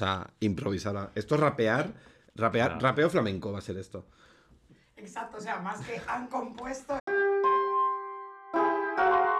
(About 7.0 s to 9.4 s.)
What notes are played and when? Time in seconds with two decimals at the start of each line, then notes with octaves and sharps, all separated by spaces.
7.07 G4
7.44 C6
8.54 E4 G4 G#4
8.97 F#4 A#4 F5 F#5
9.11 C6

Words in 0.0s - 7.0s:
a improvisar. a- Esto es rapear, rapear, Claro. rapeo flamenco va a ser esto. Exacto, o sea, más que han compuesto